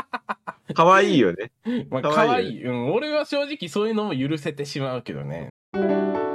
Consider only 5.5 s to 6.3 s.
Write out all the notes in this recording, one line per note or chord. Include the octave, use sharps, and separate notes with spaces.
G3 F#4
E4
D4 F#4
F#4 A4